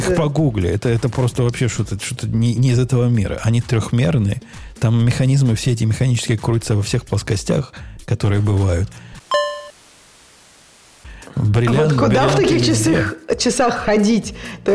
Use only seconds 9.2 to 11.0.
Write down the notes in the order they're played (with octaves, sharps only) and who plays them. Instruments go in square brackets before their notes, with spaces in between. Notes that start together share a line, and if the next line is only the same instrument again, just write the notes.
[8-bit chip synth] D5 C6